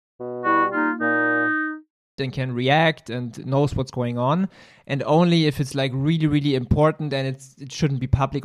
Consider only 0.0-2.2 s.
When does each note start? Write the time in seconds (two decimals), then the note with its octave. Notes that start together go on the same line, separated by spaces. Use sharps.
0.18 B2
0.44 G3 E4 F#4
0.72 A#3 D#4 F4
0.99 A#2 D#4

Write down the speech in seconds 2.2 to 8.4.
and can react and knows what's going on. And only if it's like really, really important and it's it shouldn't be public